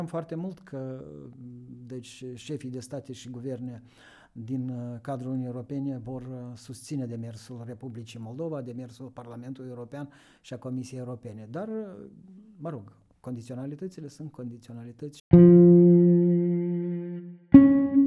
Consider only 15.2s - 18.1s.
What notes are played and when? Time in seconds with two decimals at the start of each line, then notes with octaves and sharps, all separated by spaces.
15.33 F3
17.54 C#4